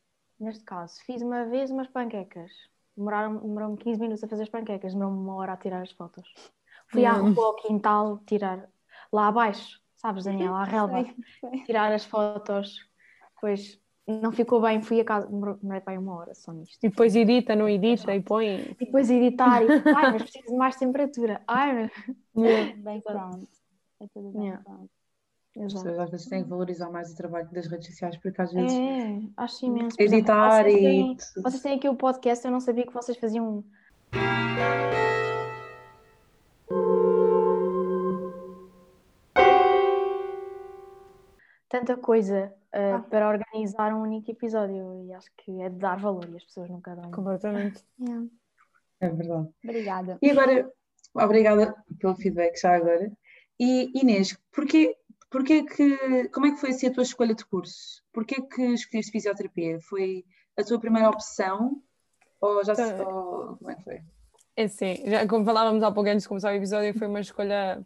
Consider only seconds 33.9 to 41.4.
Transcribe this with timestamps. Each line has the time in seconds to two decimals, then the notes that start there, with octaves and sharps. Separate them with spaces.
34.13 B2 A#3 E4 G4
34.57 C#4 D4 B4 F5
34.92 A4 D#5 E5
36.71 F#3 A4 A#4 C5
39.36 F#4 G4 C5 F#5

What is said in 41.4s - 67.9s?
tanta coisa uh, ah. para organizar um único episódio e acho que é de dar valor e as pessoas nunca dão. Completamente. Yeah. É verdade. Obrigada. E agora, obrigada pelo feedback já agora. E Inês, porquê, porquê que, como é que foi assim a tua escolha de curso? Porquê que escolheste fisioterapia? Foi a tua primeira opção ou já então, se. Ou, como é que foi? É sim, já, como falávamos há pouco antes de começar o episódio, foi uma escolha